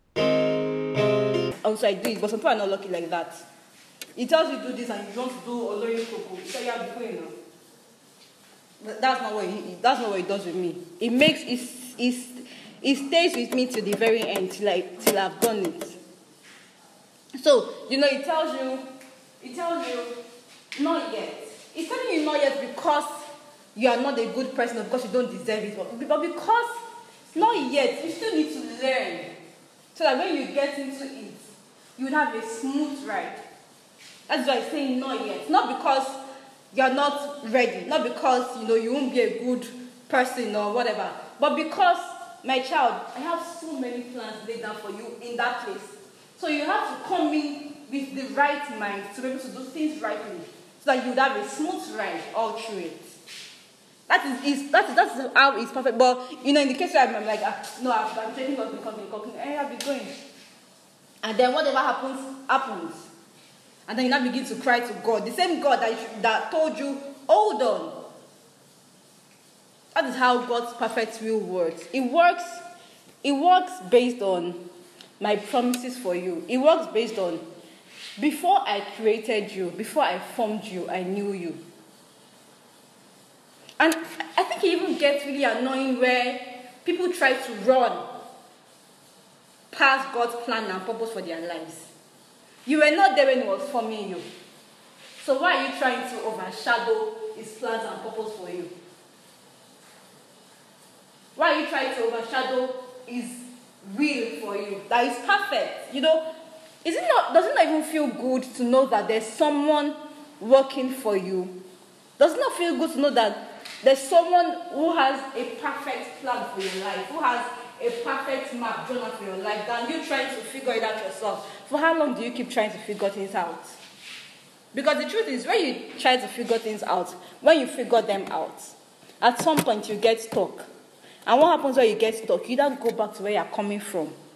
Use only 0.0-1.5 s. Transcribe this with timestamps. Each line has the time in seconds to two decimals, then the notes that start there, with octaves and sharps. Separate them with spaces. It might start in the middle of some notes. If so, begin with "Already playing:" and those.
0.16 D#3 G#3 C4 F4
0.95 C3 G#3 C4
1.34 F4